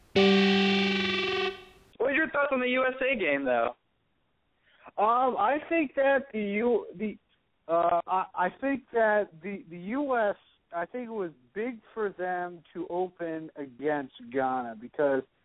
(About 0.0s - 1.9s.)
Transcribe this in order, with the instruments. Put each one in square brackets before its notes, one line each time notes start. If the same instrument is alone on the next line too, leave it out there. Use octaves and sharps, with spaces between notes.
[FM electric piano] G3 [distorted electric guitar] F#4 G4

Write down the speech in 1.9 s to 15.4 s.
What are your thoughts on the USA game though? Um, I think that the U the uh, I, I think that the the U.S. I think it was big for them to open against Ghana because